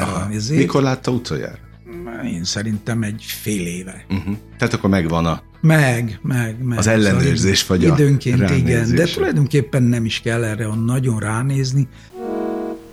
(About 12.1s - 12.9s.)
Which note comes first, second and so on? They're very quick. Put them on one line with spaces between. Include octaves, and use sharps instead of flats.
F#4 A#3 G#3 E4